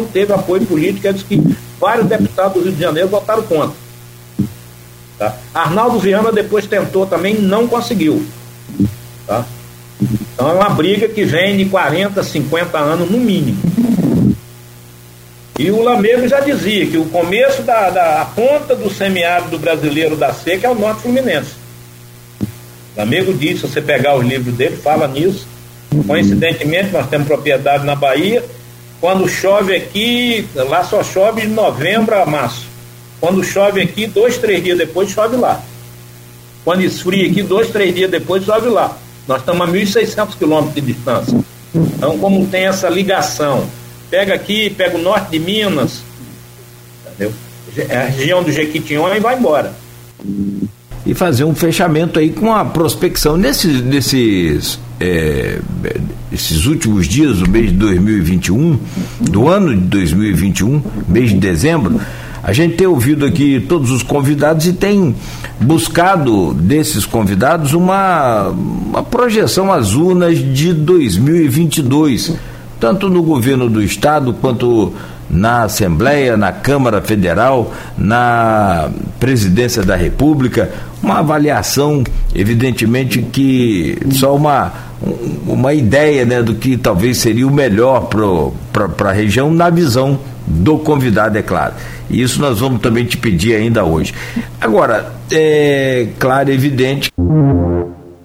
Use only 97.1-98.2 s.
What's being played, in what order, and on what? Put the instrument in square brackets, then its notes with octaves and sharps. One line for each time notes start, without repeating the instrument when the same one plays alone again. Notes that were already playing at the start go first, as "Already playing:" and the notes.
[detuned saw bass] F2
D#3
C#3
F2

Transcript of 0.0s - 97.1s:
teve apoio político, é que vários deputados do Rio de Janeiro votaram contra. Tá? Arnaldo Viana depois tentou também, não conseguiu. Tá? Então é uma briga que vem de 40, 50 anos no mínimo. E o Lamego já dizia que o começo da, da ponta do semiárido brasileiro da seca é o norte fluminense. Lamego disse, se você pegar os livros dele, fala nisso. Coincidentemente, nós temos propriedade na Bahia. Quando chove aqui, lá só chove de novembro a março. Quando chove aqui, dois, três dias depois chove lá. Quando esfria aqui, dois, três dias depois chove lá. Nós estamos a 1.600 quilômetros de distância. Então, como tem essa ligação, pega aqui, pega o norte de Minas, entendeu? É a região do Jequitinhonha e vai embora. E fazer um fechamento aí com a prospecção nesses, nesses é, esses últimos dias do mês de 2021, do ano de 2021, mês de dezembro, a gente tem ouvido aqui todos os convidados e tem buscado desses convidados uma, uma projeção às urnas de 2022, tanto no governo do Estado quanto na Assembleia, na Câmara Federal, na Presidência da República, uma avaliação, evidentemente que só uma, uma ideia né, do que talvez seria o melhor para a região na visão do convidado, é claro. E isso nós vamos também te pedir ainda hoje. Agora, é claro evidente